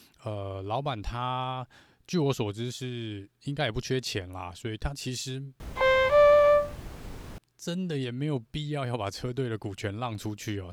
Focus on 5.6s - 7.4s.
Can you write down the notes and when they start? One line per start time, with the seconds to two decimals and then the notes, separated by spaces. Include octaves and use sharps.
5.78 C5
6.12 D5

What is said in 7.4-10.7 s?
真的也没有必要要把车队的股权让出去哦。